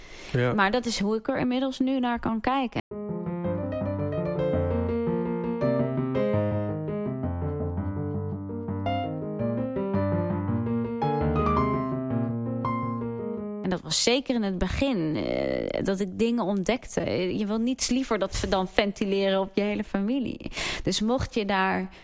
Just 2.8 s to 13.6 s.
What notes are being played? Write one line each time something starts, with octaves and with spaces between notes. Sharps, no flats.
G#3
F3
F3
G2 C5
D5
C4
D#5
G2 D5
D3 D5
D#5
F3
D5
D3 C5
F2
A#3
A#3
F3
A#3
A#3
C3 D5
C3
C3
G#3 C5
G#2
G#2
D#3
G#3
C3
F2
D3
F2
G2
D3
G2
G2
A#3
G2
C4 F5
D#3
G#3
A#2 D5
C4
G3
G2 D5
F3
G2
A#2
A#3
A#3
D3 G#5
D#2
G#3 D#6
D6
C3 C6
C3
C3
A#2
A#2
C4
A#2 C6
A#2
A#3
G#3
G#3